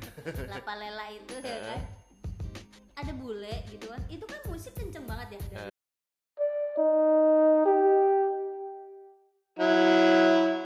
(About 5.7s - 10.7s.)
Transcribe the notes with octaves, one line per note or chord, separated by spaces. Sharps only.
D5
D#4
G4
F#3 E4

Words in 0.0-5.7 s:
La Palela itu ya kan. Ada bule gitu kan. Itu kan musik kenceng banget ya dari